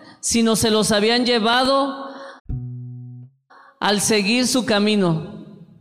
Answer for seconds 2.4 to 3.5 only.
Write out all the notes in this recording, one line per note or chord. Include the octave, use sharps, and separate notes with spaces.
B2 B3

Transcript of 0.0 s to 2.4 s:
sino se los habían llevado